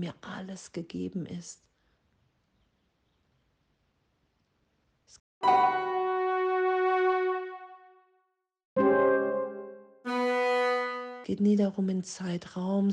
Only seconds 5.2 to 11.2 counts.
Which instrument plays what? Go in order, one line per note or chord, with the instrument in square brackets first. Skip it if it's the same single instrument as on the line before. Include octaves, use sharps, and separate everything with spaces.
[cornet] F#4 [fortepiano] F#5 B5
[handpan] G#3 C#4 G4 [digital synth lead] C5
[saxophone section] B3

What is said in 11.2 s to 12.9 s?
geht nie darum, in Zeitraum